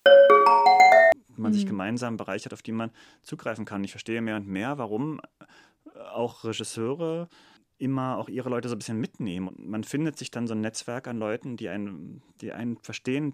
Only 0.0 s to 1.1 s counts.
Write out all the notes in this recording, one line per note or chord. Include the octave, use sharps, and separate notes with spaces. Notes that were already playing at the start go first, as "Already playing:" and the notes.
C#5
G#4
A#5
F#5
F#5
E5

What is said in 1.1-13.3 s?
man mhm. sich gemeinsam bereichert, auf die man zugreifen kann. Ich verstehe mehr und mehr, warum auch Regisseure immer auch ihre Leute so ein bisschen mitnehmen. Und man findet sich dann so ein Netzwerk an Leuten, die einen, die einen verstehen,